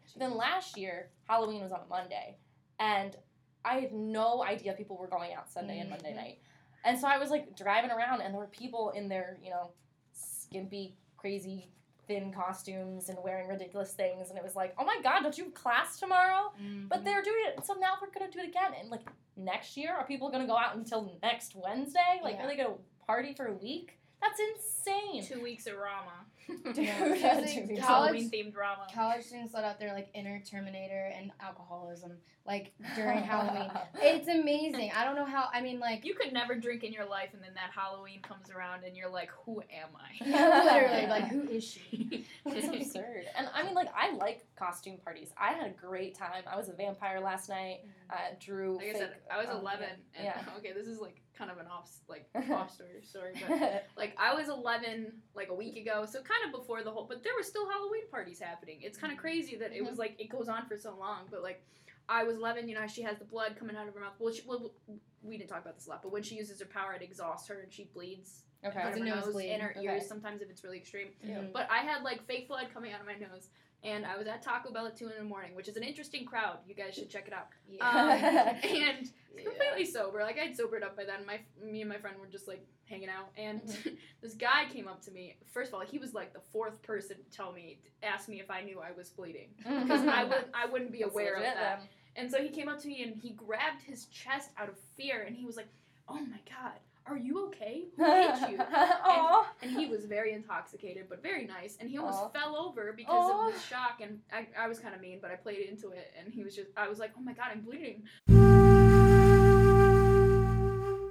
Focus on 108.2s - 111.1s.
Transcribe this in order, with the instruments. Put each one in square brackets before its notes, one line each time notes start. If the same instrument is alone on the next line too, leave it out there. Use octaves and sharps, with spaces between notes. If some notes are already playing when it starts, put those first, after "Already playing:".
[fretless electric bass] A#1 A2 [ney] G4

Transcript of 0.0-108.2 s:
But then last year Halloween was on a Monday, and I had no idea people were going out Sunday and Monday Mhm. night, and so I was like driving around and there were people in their you know skimpy, crazy. Thin costumes and wearing ridiculous things, and it was like, oh my god, don't you have class tomorrow? Mm-hmm. But they're doing it, so now we're gonna do it again. And like next year, are people gonna go out until next Wednesday? Like, Yeah. are they gonna party for a week? That's insane. Two weeks of Rama. Dude, Yeah, yeah, seriously, college- Halloween themed drama. college students let out their like inner Terminator and alcoholism like during Halloween. It's amazing. I don't know how. I mean, like You could never drink in your life, and then that Halloween comes around, and you're like, "Who am I?" literally, like who is she? It's absurd. And I mean, like, I like costume parties. I had a great time. I was a vampire last night. Uh, Drew. Like I said, I was um, 11, and yeah. okay, this is like kind of an off like off story story, but like I was 11 like a week ago, so kind of before the whole, but there were still Halloween parties happening. It's kind of crazy that it was mm-hmm. like it goes on for so long, but like I was 11, you know, she has the blood coming out of her mouth. Well, she, well, we didn't talk about this a lot, but when she uses her power, it exhausts her and she bleeds okay. out It's of a her nose nosebleed. and her Okay. ears. Sometimes if it's really extreme. Yeah. But I had like fake blood coming out of my nose. And I was at Taco Bell at two in the morning, which is an interesting crowd. You guys should check it out. Yeah. Um, and Yeah. completely sober. Like I'd sobered up by then. My me and my friend were just like hanging out, and Mm-hmm. this guy came up to me. First of all, he was like the fourth person to tell me, ask me if I knew I was bleeding, because I would I wouldn't be That's aware of that. then. And so he came up to me and he grabbed his chest out of fear, and he was like, "Oh my god." Are you okay? Who hit you? Aw. And he was very intoxicated, but very nice. And he almost Aw. fell over because Aw. of the shock. And I, I was kind of mean, but I played into it. And he was just, I was like, oh my god, I'm bleeding.